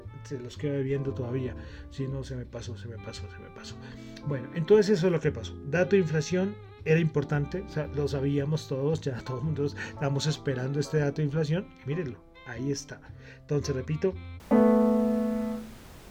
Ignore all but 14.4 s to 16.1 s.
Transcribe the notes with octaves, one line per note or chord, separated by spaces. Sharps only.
A3 B3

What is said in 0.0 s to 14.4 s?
se los quedo viendo todavía. Si no, se me pasó, se me pasó, se me pasó. Bueno, entonces eso es lo que pasó. Dato de inflación era importante, lo sabíamos todos, ya todo mundo estamos esperando este dato de inflación mírenlo, ahí está. Entonces, repito,